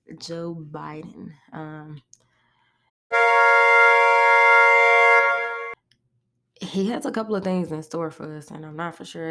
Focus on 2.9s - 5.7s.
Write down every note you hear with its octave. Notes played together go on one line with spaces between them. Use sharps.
A#4 C#5 F5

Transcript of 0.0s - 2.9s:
Joe Biden. Um,